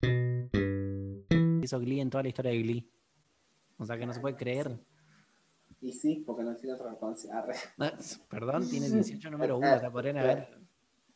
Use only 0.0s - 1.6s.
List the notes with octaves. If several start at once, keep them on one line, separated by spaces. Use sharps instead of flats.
B2
G2
E3